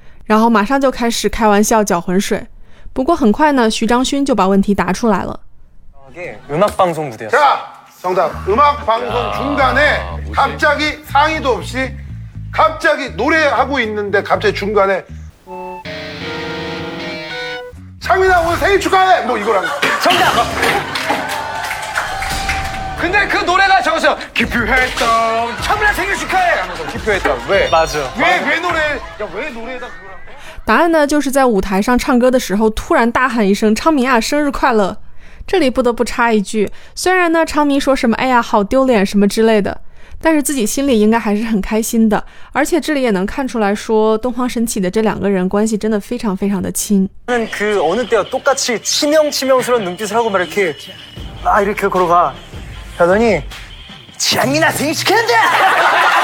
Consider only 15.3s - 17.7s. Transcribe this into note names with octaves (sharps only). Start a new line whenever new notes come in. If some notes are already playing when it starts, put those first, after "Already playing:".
F#3 A5
F2 D3 D#3 D#5
F#2 E3 F3 A#4
D#4 A#4 D#5
B4 F#5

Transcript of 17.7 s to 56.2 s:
창민아 오늘 생일 축하해! 뭐 이거랑 정답! 근데 그 노래가 저기서 기표했던 참나 생일 축하해! 하면서 기표했던 왜? 맞아. 왜, 왜 노래, 야, 왜 노래에다 그거랑. 答案呢，就是在舞台上唱歌的时候，突然大喊一声“昌明啊，生日快乐”。这里不得不插一句，虽然呢，昌明说什么“哎呀，好丢脸”什么之类的，但是自己心里应该还是很开心的。而且这里也能看出来说，东方神起的这两个人关系真的非常非常的亲。 나는 그 어느 때와 똑같이 치명치명스러운 눈빛을 하고 막 이렇게 막 이렇게 걸어가. 하더니 장이나 생식한다.